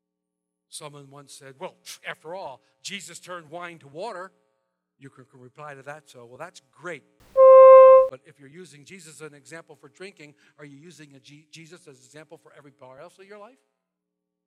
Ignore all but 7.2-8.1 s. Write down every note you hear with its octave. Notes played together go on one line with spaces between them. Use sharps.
C5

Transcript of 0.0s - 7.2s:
Someone once said, Well, after all, Jesus turned wine to water. You can, reply to that. So, well, that's great.